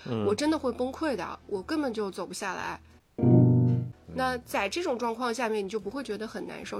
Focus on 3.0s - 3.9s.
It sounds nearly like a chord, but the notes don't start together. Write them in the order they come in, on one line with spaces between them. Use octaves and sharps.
A#3 B2 D3 F3 G2